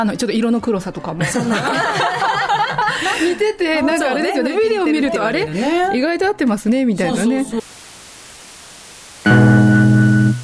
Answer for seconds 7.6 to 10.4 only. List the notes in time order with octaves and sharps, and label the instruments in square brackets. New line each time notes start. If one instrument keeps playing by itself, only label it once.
[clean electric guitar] G#2 [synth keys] B2 F#6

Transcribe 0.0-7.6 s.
あの、ちょっと色の黒さとかも。似てて、なんかあれですよね。ビデオ見ると、あれ？意外と合ってますね、みたいなね、